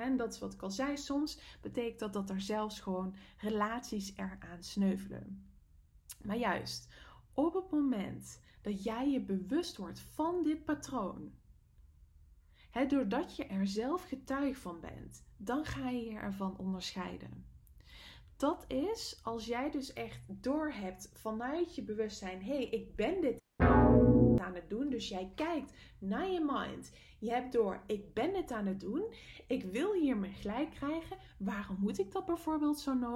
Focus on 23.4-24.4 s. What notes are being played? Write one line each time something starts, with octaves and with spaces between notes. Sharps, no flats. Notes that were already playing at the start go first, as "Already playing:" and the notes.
A#1 F2 B2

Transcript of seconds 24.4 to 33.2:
aan het doen. Dus jij kijkt naar je mind. Je hebt door: ik ben dit aan het doen. Ik wil hier mijn gelijk krijgen. Waarom moet ik dat bijvoorbeeld zo